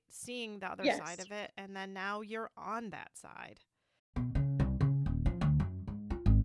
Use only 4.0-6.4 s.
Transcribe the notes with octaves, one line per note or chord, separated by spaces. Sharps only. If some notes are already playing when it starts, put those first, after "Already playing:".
B2
C#3
C2
C#3
D#1
F3
D2
F#2
G#2
F4
G#1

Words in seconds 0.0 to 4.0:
Seeing the other yes. side of it, and then now you're on that side.